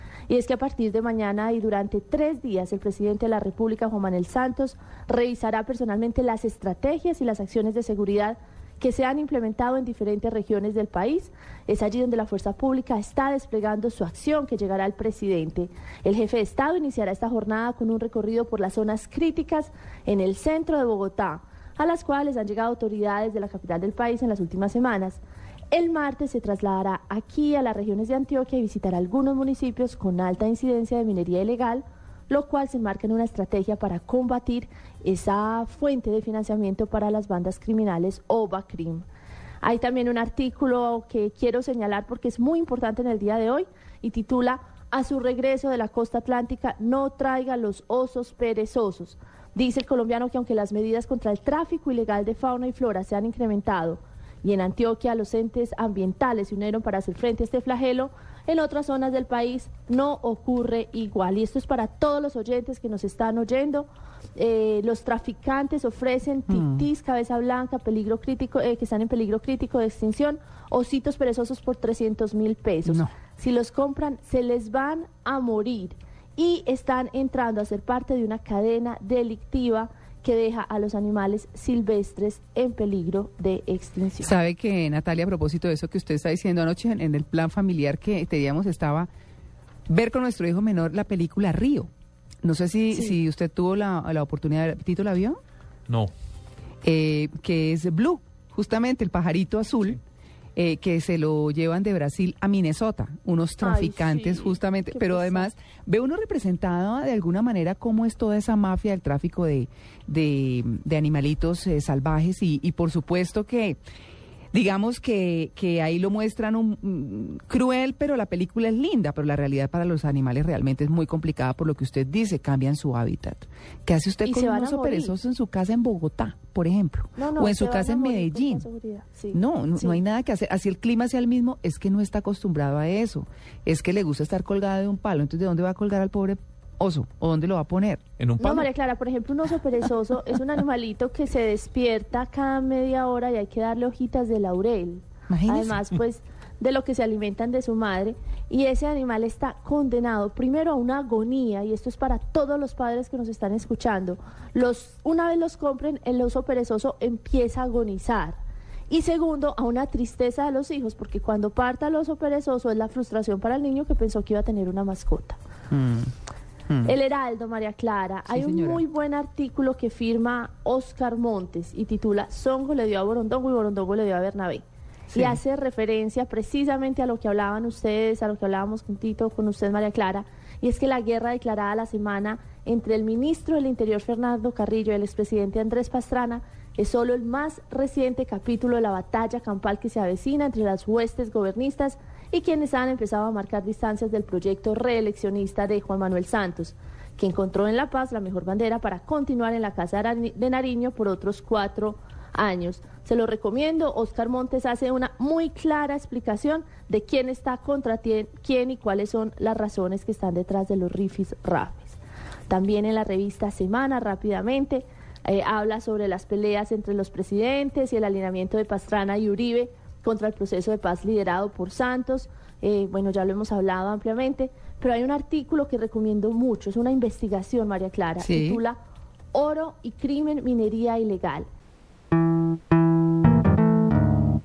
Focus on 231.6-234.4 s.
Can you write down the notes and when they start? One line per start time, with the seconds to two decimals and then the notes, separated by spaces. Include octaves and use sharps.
232.12 E3
232.72 E3
233.24 C2 A2 E3 A#3
233.45 F2 G#2 D#3 G3
233.57 E3 A3
233.91 D2 G#2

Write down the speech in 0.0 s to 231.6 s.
Y es que a partir de mañana y durante tres días el presidente de la República, Juan Manuel Santos, revisará personalmente las estrategias y las acciones de seguridad que se han implementado en diferentes regiones del país. Es allí donde la fuerza pública está desplegando su acción que llegará al presidente. El jefe de Estado iniciará esta jornada con un recorrido por las zonas críticas en el centro de Bogotá, a las cuales han llegado autoridades de la capital del país en las últimas semanas. El martes se trasladará aquí a las regiones de Antioquia y visitará algunos municipios con alta incidencia de minería ilegal, lo cual se enmarca en una estrategia para combatir esa fuente de financiamiento para las bandas criminales o Hay también un artículo que quiero señalar porque es muy importante en el día de hoy y titula A su regreso de la costa atlántica no traiga los osos perezosos. Dice el colombiano que aunque las medidas contra el tráfico ilegal de fauna y flora se han incrementado, y en Antioquia los entes ambientales se unieron para hacer frente a este flagelo. En otras zonas del país no ocurre igual. Y esto es para todos los oyentes que nos están oyendo. Eh, los traficantes ofrecen mm. titis, cabeza blanca, peligro crítico, eh, que están en peligro crítico de extinción, ositos perezosos por 300 mil pesos. Si los compran, se les van a morir. Y están entrando a ser parte de una cadena delictiva que deja a los animales silvestres en peligro de extinción. Sabe que, Natalia, a propósito de eso que usted está diciendo anoche en, el plan familiar que teníamos, estaba ver con nuestro hijo menor la película Río. No sé si, si usted tuvo la, la oportunidad, ¿Tito la vio? No. Eh, que es Blue, justamente el pajarito azul. Eh, que se lo llevan de Brasil a Minnesota, unos traficantes justamente, pero además ve uno representado de alguna manera cómo es toda esa mafia del tráfico de, de, animalitos eh, salvajes y, y por supuesto que digamos que, que ahí lo muestran un, cruel, pero la película es linda, pero la realidad para los animales realmente es muy complicada por lo que usted dice, cambian su hábitat. ¿Qué hace usted con un oso perezoso en su casa en Bogotá, por ejemplo? o en su casa en Medellín. no, no, hay nada que hacer. Así el clima sea el mismo, es que no está acostumbrado a eso. Es que le gusta estar colgado de un palo. Entonces, ¿de dónde va a colgar al pobre oso? ¿O dónde lo va a poner? ¿En un palo? No, María Clara, por ejemplo, un oso perezoso es un animalito que se despierta cada media hora y hay que darle hojitas de laurel. Además, pues, de lo que se alimentan de su madre. Y ese animal está condenado primero a una agonía, y esto es para todos los padres que nos están escuchando. Los, una vez los compren, el oso perezoso empieza a agonizar. Y segundo, a una tristeza de los hijos, porque cuando parta el oso perezoso es la frustración para el niño que pensó que iba a tener una mascota. Mm. Mm. El Heraldo, María Clara. Hay un muy buen artículo que firma Oscar Montes y titula Songo le dio a Borondongo y Borondongo le dio a Bernabé. Y hace referencia precisamente a lo que hablaban ustedes, a lo que hablábamos con Tito, con usted, María Clara, y es que la guerra declarada la semana entre el ministro del Interior, Fernando Carrillo, y el expresidente Andrés Pastrana, es solo el más reciente capítulo de la batalla campal que se avecina entre las huestes gobernistas y quienes han empezado a marcar distancias del proyecto reeleccionista de Juan Manuel Santos, que encontró en La Paz la mejor bandera para continuar en la Casa de Nariño por otros cuatro años. Se lo recomiendo. Oscar Montes hace una muy clara explicación de quién está contra quién y cuáles son las razones que están detrás de los rifis rafes. También en la revista Semana, rápidamente, eh, habla sobre las peleas entre los presidentes y el alineamiento de Pastrana y Uribe contra el proceso de paz liderado por Santos. Eh, bueno, ya lo hemos hablado ampliamente, pero hay un artículo que recomiendo mucho, es una investigación, María Clara, titula Oro y crimen, minería ilegal.